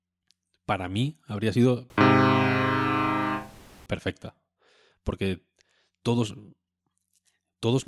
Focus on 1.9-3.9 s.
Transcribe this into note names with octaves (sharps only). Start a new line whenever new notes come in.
G#2 C3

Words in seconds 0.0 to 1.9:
para mí habría sido